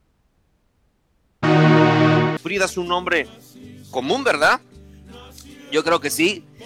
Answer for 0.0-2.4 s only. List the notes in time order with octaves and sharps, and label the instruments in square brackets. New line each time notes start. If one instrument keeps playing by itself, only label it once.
[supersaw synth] A#2 D#3 D#4 F#4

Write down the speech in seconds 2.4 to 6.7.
Frida es un nombre común, ¿verdad? Yo creo que sí,